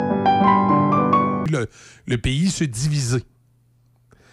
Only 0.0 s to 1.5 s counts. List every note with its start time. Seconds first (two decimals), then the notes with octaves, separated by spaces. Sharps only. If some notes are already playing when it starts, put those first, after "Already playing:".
Already playing: G2 D3 G3 B3 G#5
0.10 G3
0.26 G5
0.40 G3 C6
0.47 B5
0.69 D3 C6
0.92 D6
0.98 B3
1.13 C#6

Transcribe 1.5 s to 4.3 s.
le, le pays se diviser.